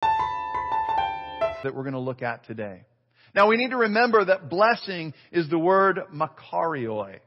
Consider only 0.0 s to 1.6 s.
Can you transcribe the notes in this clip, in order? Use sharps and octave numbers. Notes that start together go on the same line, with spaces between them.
A5
B5
B5
A5
A5
G5
E5